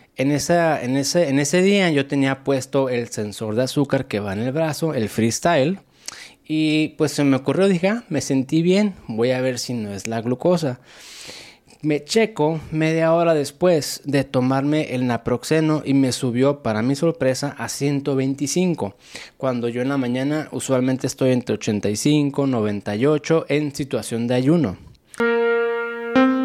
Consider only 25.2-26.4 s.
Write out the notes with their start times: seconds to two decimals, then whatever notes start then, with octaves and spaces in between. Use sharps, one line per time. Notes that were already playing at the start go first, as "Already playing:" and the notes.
Already playing: A#3 A#4
26.15 C4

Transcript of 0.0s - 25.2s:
En, esa, en, ese, en ese día yo tenía puesto el sensor de azúcar que va en el brazo, el freestyle, y pues se me ocurrió, dije, ah, me sentí bien, voy a ver si no es la glucosa. Me checo media hora después de tomarme el naproxeno y me subió para mi sorpresa a 125, cuando yo en la mañana usualmente estoy entre 85 98 en situación de ayuno.